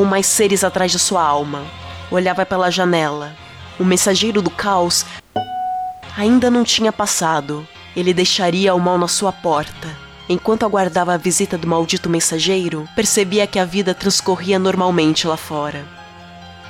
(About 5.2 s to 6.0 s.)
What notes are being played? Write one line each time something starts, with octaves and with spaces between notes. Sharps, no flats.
F#5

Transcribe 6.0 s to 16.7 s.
ainda não tinha passado. Ele deixaria o mal na sua porta. Enquanto aguardava a visita do maldito mensageiro, percebia que a vida transcorria normalmente lá fora.